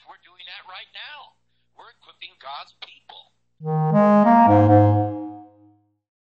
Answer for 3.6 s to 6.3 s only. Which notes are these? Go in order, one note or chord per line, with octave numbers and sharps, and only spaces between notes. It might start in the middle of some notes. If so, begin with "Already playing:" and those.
D#3
G#3
A#3
G#2
G#2